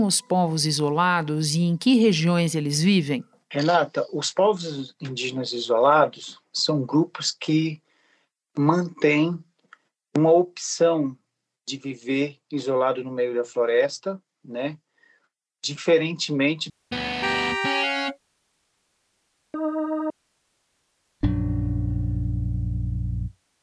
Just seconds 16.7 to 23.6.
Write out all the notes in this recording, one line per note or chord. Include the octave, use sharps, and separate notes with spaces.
D2 B3
G4 G5 A#5
C#4
F5 F#5
D#4
A#1 F#2 F#3 D4